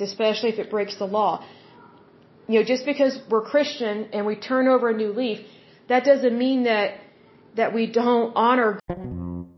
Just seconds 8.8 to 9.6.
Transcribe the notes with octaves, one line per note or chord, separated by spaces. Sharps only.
F3
F#3
B2
F2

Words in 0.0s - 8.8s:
especially if it breaks the law. You know, just because we're Christian and we turn over a new leaf, that doesn't mean that that we don't honor